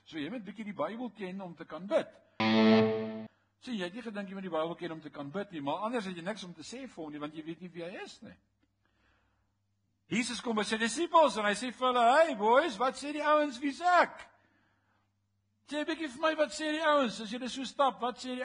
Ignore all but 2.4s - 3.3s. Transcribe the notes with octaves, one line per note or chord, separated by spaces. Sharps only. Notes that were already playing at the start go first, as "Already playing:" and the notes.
Already playing: A2
A3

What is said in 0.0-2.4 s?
So jy moet bietjie die Bybel ken om te kan bid.